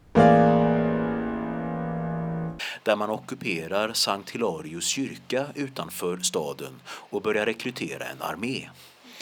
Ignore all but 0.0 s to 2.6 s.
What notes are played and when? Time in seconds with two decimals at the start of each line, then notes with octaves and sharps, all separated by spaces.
0.15 A1 A#3 G#4 D5 F5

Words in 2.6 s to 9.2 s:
där man ockuperar Sankt Hilarius kyrka utanför staden och börjar rekrytera en armé.